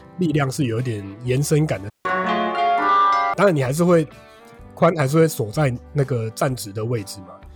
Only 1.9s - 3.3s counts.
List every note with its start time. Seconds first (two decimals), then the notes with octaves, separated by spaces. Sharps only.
2.05 F#3 F#4 C#5
2.24 A3 F4 G#4 D#5
2.55 G#4 F5 F6
2.78 D4 G4 B5
3.12 F5